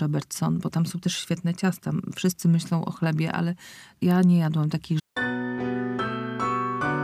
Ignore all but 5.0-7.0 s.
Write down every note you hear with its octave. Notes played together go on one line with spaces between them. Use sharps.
B2 F#3 B3 F#6 A6
B2 G3 B3
B2 A3 E6 G6
B2 G3 B3 C#6 E6
D3 F#3 B3 D6 F#6